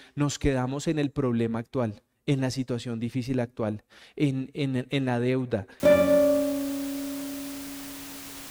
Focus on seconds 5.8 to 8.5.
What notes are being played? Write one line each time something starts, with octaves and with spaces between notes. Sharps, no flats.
C#4 D5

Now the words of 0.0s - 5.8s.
nos quedamos en el problema actual, en la situación difícil actual, en, en, la deuda,